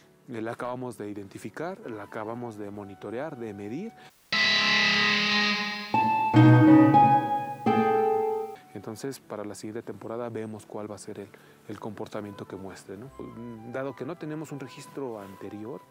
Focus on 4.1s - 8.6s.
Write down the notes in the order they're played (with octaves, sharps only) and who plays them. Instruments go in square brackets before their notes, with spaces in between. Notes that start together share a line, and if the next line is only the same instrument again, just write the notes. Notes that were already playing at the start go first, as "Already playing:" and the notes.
[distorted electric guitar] G#3 E5
[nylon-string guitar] A5
B2 D#4
C#3
G#5
G#4 A4 G5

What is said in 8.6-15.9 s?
entonces para la siguiente temporada vemos cuál va a ser el, comportamiento que muestre. Dado que no tenemos un registro anterior